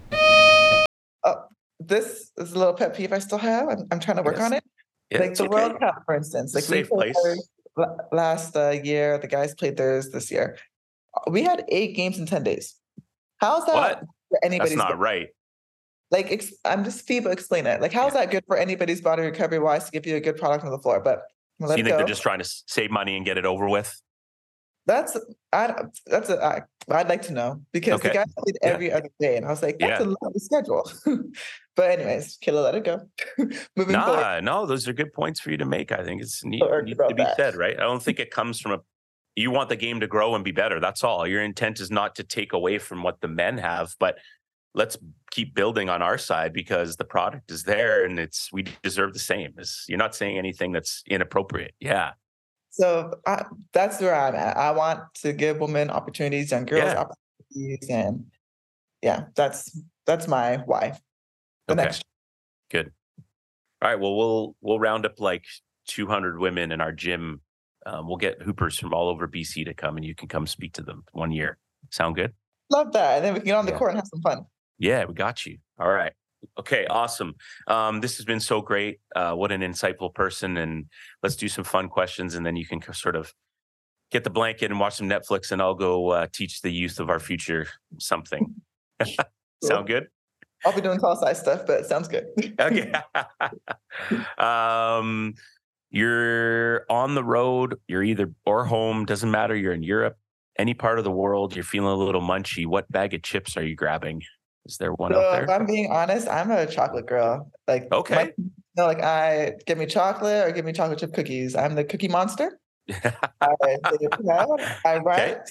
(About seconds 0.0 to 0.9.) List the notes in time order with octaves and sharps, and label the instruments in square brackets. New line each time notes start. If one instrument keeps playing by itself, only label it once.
[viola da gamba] D#5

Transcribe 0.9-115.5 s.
Uh, this is a little pet peeve I still have. I'm, I'm trying to work yes. on it. Yeah, like the okay. World Cup, for instance. Like safe place. Last uh, year, the guys played theirs this year Uh, we had eight games in 10 days. How's that what? anybody's That's not body? right. Like, ex- I'm just feeble explain it. Like, how's yeah. that good for anybody's body recovery wise to give you a good product on the floor? But so you think go. they're just trying to save money and get it over with? That's I that's a I, I'd like to know because okay. the guy played every yeah. other day, and I was like, that's yeah. a lot of schedule. but anyways, Killer, let it go. Moving nah, forward. no, those are good points for you to make. I think it's neat, neat to be said, right? I don't think it comes from a you want the game to grow and be better. That's all. Your intent is not to take away from what the men have, but let's keep building on our side because the product is there and it's we deserve the same. It's, you're not saying anything that's inappropriate. Yeah. So I, that's where I'm at. I want to give women opportunities, young girls yeah. opportunities, and yeah, that's that's my why. The okay. next. Good. All right. Well, we'll we'll round up like 200 women in our gym um, we'll get hoopers from all over BC to come and you can come speak to them one year. Sound good? Love that. And then we can get on the yeah. court and have some fun. Yeah, we got you. All right. Okay, awesome. Um, this has been so great. Uh, what an insightful person. And let's do some fun questions and then you can sort of get the blanket and watch some Netflix and I'll go uh, teach the youth of our future something. Sound good? I'll be doing tall size stuff, but it sounds good. okay. um, you're on the road, you're either or home, doesn't matter, you're in Europe, any part of the world, you're feeling a little munchy, what bag of chips are you grabbing? Is there one so out there? If I'm being honest, I'm a chocolate girl. Like okay, my, you know, like I give me chocolate or give me chocolate chip cookies. I'm the cookie monster. I, I run okay.